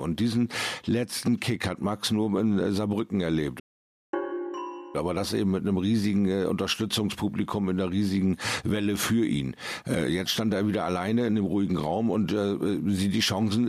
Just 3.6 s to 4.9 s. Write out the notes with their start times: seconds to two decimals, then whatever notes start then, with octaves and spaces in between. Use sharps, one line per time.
4.13 D4 D#4 F4 G4 C5 C#5
4.54 B5 C6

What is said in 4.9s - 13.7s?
Aber das eben mit einem riesigen äh, Unterstützungspublikum, in einer riesigen Welle für ihn. Äh, jetzt stand er wieder alleine in dem ruhigen Raum und äh, sieht die Chancen